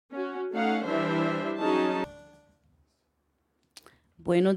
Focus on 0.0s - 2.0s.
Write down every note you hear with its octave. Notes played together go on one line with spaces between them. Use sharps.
C#4 F#4
A3 C#4 D#4 F5 F#5
E3 G3 D4 C5 E5
F#3 C#4 D#4 G#4 A5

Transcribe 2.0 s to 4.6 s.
Buenos